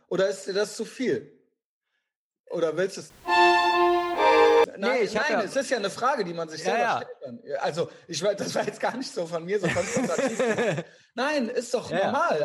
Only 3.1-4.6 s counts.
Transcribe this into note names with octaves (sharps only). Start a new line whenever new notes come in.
F4 A5
F4
D#4 G#4 A#4 C5 A5 D6